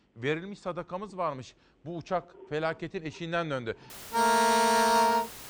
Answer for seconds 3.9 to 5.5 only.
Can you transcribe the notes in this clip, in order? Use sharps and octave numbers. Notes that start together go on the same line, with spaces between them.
A3 A#3 A#4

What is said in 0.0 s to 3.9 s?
verilmiş sadakamız varmış. Bu uçak felaketin eşiğinden döndü.